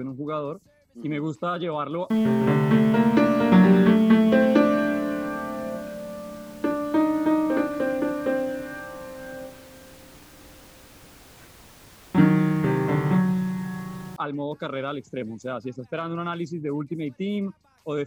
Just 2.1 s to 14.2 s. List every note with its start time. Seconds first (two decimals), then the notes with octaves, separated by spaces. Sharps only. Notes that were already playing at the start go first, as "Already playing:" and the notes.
Already playing: A3
2.25 C3
2.41 C3
2.47 D3
2.71 A3
2.94 A#3
3.17 D4
3.40 A#3
3.52 F#3
3.64 G3
3.86 A3
4.10 A3
4.32 C4
4.55 D4
6.64 D4
6.94 D#4
7.26 D#4
7.50 C4
7.57 D4
7.80 C4
8.02 D4
8.26 C4
12.14 F#3
12.18 D#3
12.64 C3
12.88 D3
13.11 F#3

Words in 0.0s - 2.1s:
en un jugador y me gusta llevarlo